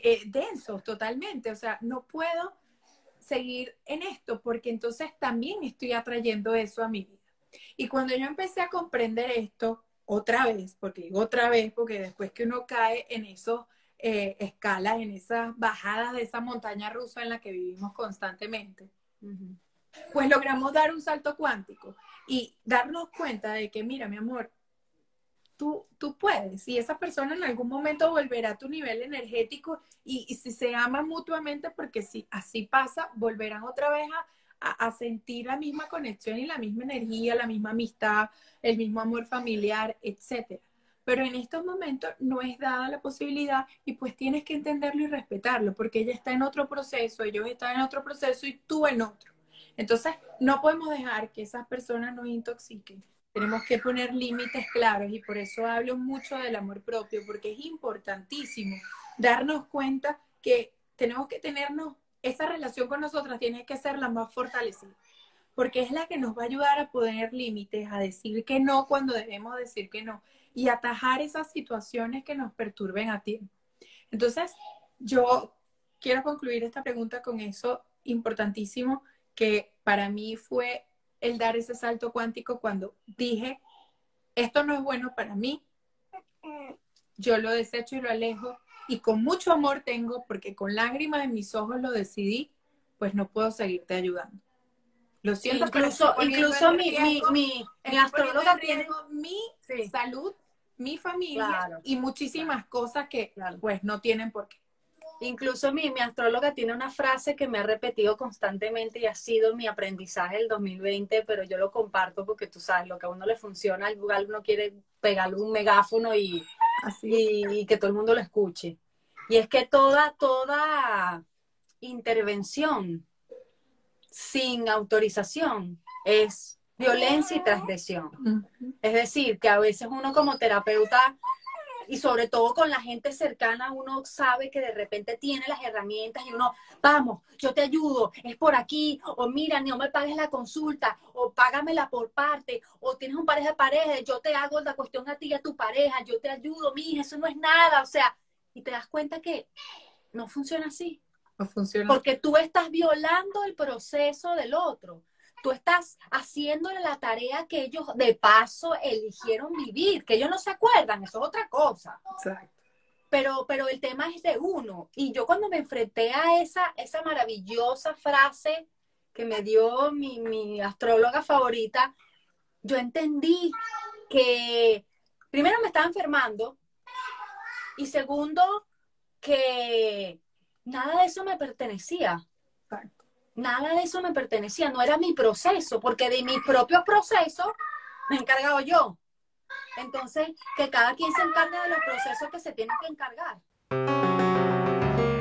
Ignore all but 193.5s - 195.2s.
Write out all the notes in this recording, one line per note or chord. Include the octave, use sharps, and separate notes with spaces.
C3
C#4
F#3
F#3
C3
C3
C3
C#2
A#3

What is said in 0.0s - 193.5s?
eh, densos, totalmente. O sea, no puedo seguir en esto porque entonces también estoy atrayendo eso a mi vida. Y cuando yo empecé a comprender esto otra vez, porque digo otra vez, porque después que uno cae en esos eh, escalas, en esas bajadas de esa montaña rusa en la que vivimos constantemente, pues logramos dar un salto cuántico y darnos cuenta de que, mira, mi amor, tú, tú puedes. Y esa persona en algún momento volverá a tu nivel energético y, si se aman mutuamente, porque si así pasa, volverán otra vez a, a, sentir la misma conexión y la misma energía, la misma amistad, el mismo amor familiar, etcétera. Pero en estos momentos no es dada la posibilidad y pues tienes que entenderlo y respetarlo, porque ella está en otro proceso, ellos están en otro proceso y tú en otro. Entonces, no podemos dejar que esas personas nos intoxiquen tenemos que poner límites claros y por eso hablo mucho del amor propio, porque es importantísimo darnos cuenta que tenemos que tenernos, esa relación con nosotras tiene que ser la más fortalecida, porque es la que nos va a ayudar a poner límites, a decir que no cuando debemos decir que no y atajar esas situaciones que nos perturben a tiempo. Entonces, yo quiero concluir esta pregunta con eso importantísimo que para mí fue el dar ese salto cuántico cuando dije, esto no es bueno para mí, yo lo desecho y lo alejo y con mucho amor tengo, porque con lágrimas en mis ojos lo decidí, pues no puedo seguirte ayudando. Lo siento, incluso, incluso mi, mi, mi, astróloga tiene mi salud, mi familia y muchísimas cosas que pues no tienen por qué. Incluso mi, mi astróloga tiene una frase que me ha repetido constantemente y ha sido mi aprendizaje del 2020, pero yo lo comparto porque tú sabes, lo que a uno le funciona, al uno quiere pegarle un megáfono y, y, que todo el mundo lo escuche. Y es que toda, toda intervención sin autorización es violencia y transgresión. Es decir, que a veces uno como terapeuta y sobre todo con la gente cercana, uno sabe que de repente tiene las herramientas y uno, vamos, yo te ayudo, es por aquí, o mira, no me pagues la consulta, o págamela por parte, o tienes un pareja de pareja, yo te hago la cuestión a ti y a tu pareja, yo te ayudo, mira, eso no es nada, o sea, y te das cuenta que no funciona así. No funciona. Porque tú estás violando el proceso del otro tú estás haciéndole la tarea que ellos de paso eligieron vivir, que ellos no se acuerdan, eso es otra cosa. Exacto. Pero, pero el tema es de uno. Y yo cuando me enfrenté a esa, esa maravillosa frase que me dio mi, mi astróloga favorita, yo entendí que primero me estaba enfermando y segundo que nada de eso me pertenecía. Exacto nada de eso me pertenecía, no era mi proceso, porque de mi propio proceso me he encargado yo. Entonces, que cada quien se encargue de los procesos que se tiene que encargar.